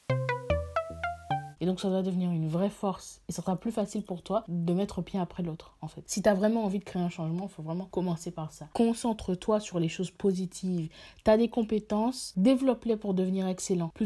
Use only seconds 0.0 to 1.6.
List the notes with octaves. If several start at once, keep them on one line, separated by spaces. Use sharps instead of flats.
C3 C5
B4
E2 D5
E5
E2
F5
D3 G5